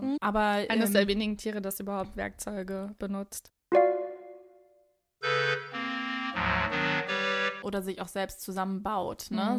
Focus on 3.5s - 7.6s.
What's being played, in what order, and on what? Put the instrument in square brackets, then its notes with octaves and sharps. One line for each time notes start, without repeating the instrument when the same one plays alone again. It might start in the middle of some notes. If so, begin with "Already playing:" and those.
[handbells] F4 F#4 D5 F5
[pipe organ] C#3 A4 B4 G6
A#3 C4
D2 G#2 F3 F#3
D#3 F#3 B3 D4
G3 G4 B4 C#5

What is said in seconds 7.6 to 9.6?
oder sich auch selbst zusammenbaut, ne, Mhm.